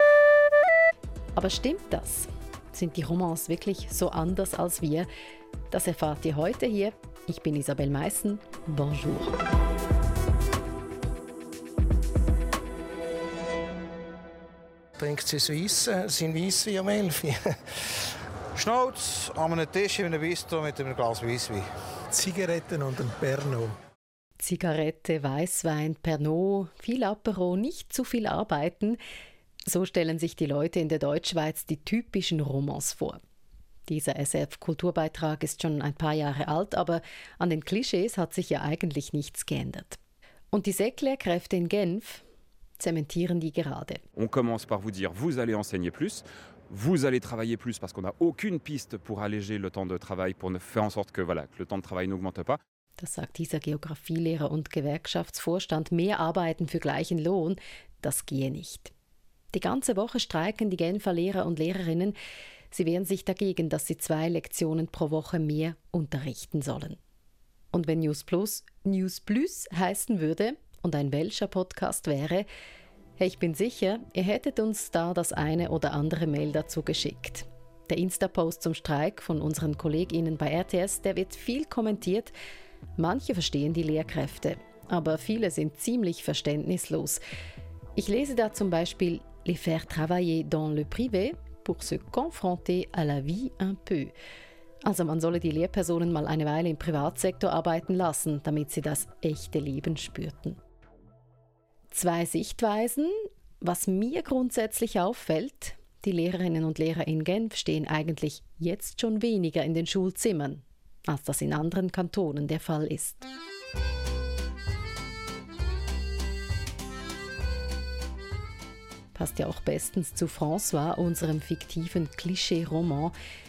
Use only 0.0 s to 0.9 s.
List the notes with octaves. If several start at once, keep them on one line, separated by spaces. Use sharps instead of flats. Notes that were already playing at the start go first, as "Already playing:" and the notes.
Already playing: D5
D5
F#5
E5